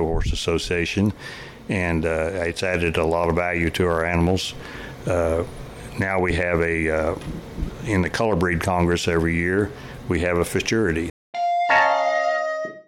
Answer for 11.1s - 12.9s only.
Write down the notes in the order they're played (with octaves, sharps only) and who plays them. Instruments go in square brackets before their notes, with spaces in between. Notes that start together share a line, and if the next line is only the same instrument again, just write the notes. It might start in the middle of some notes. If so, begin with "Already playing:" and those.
[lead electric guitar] F5
[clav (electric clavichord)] C#4 A5 A#5 [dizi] D#5